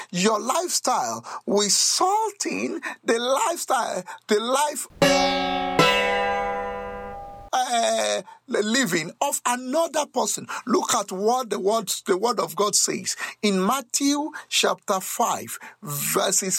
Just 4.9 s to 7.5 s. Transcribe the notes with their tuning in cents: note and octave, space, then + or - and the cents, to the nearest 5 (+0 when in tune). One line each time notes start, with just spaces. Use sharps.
F#3 +0 C#4 -45 C#5 +30
G3 +40 B4 +10 E5 +0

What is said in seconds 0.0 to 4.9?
your lifestyle will salt in the lifestyle, the life